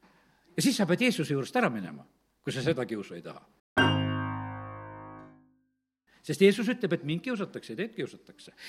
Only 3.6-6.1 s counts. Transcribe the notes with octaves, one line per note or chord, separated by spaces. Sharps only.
G#1 G6 F7